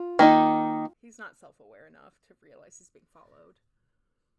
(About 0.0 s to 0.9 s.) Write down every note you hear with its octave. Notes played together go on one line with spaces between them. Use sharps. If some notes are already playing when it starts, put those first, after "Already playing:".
Already playing: F4
D#3 A#3 D#4